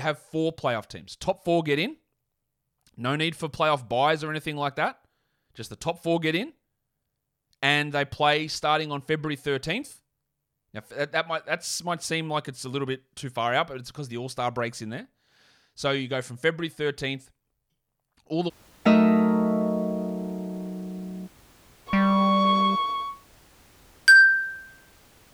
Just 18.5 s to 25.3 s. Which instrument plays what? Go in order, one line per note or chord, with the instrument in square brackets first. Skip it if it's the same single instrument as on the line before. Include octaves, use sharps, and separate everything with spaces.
[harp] F#3 A3 D#4 A#4 D#5 E5
[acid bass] G3 [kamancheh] C#6
[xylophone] G6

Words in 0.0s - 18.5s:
have four playoff teams. Top four get in. No need for playoff byes or anything like that. Just the top four get in and they play starting on February 13th. Now that might that's might seem like it's a little bit too far out, but it's because the All Star breaks in there. So you go from February 13th all the